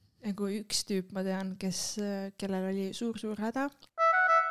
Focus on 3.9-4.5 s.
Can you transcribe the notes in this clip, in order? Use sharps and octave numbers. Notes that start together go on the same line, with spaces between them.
E5
F#5
E5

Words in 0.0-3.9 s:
nagu üks tüüp ma tean, kes, kellel oli suur-suur häda,